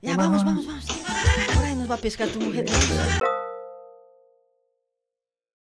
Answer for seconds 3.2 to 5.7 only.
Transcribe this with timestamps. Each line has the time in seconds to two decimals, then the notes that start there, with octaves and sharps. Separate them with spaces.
3.21 A#4 C5 F5 A5 D#6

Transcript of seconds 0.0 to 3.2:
Ya, vamos, vamos, vamos. Ahí nos va a pescar tu mujer.